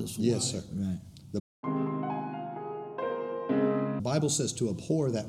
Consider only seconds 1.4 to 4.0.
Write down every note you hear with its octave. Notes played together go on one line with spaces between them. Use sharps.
C3 D#3 G#3 C4 C6
C6
F#5
G#5
F5
G#4
C5
A#4
C#3 G#3 C4